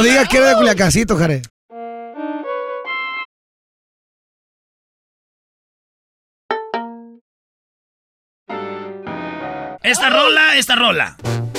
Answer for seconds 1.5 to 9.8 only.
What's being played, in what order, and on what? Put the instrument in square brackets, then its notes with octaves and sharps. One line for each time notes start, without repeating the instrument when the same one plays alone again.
[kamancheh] A#3
D4 D#4
B4 C#5
C6 E6
[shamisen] A4
A#3
[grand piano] G#2 F5 A#5 [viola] G3 [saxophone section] D4 A4 [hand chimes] F#4
[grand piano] F1 F2 [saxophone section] C#3 E3 G#3 [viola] D#4
[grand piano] D1 D#5 [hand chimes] C#5 F5 F#5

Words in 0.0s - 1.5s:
No diga que era de Culiacancito, Jared.